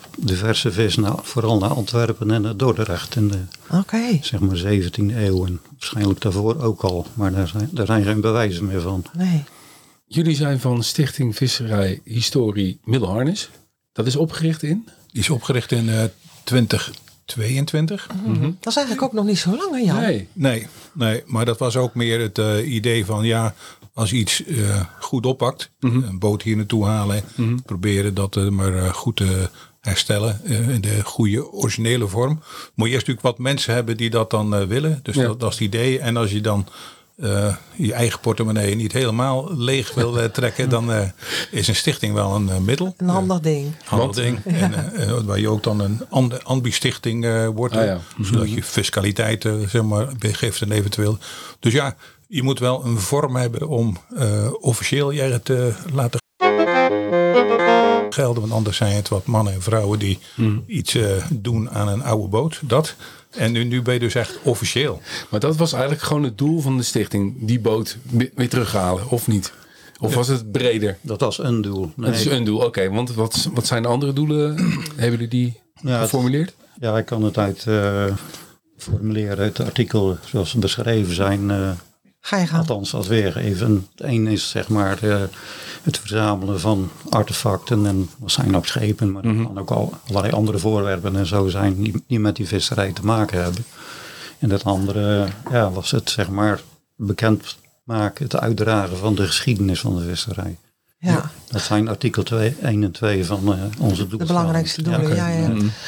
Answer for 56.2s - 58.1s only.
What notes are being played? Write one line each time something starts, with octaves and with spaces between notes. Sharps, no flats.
G#2 F#4
E4
F3
C4
G#2
F3
G#2 B3
A#3
F3
A#3
G#2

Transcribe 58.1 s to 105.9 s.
gelden. Want anders zijn het wat mannen en vrouwen die iets eh, doen aan een oude boot. Dat. En nu, nu ben je dus echt officieel. Maar dat was eigenlijk gewoon het doel van de stichting. Die boot weer terughalen, of niet? Of was het breder? Dat was een doel. Nee, Het is een doel, oké. want wat, wat zijn de andere doelen? Hebben jullie die Ja, het- geformuleerd? Ja, ik kan het uit eh, formuleren uit de artikelen zoals ze beschreven zijn. eh, Ga je gaan. althans, wat weergeven. Het een is zeg maar het verzamelen van artefacten en dat zijn op schepen, maar er kan ook al allerlei andere voorwerpen en zo zijn die, die met die visserij te maken hebben. En het andere ja, was het zeg maar bekend maken, het uitdragen van de geschiedenis van de visserij. Ja, Dat zijn artikel 2, 1 en 2 van eh, onze doelen. de belangrijkste doelen. Ja, ja.